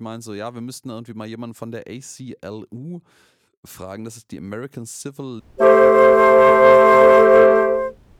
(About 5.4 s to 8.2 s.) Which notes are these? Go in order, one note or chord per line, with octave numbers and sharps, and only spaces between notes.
A3 G4 C5